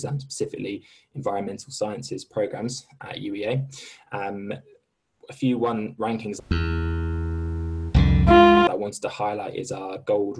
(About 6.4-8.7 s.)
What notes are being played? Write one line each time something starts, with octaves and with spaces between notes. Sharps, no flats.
E2
C2 F2 D3
G#3 F4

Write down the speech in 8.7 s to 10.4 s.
I wanted to highlight is our gold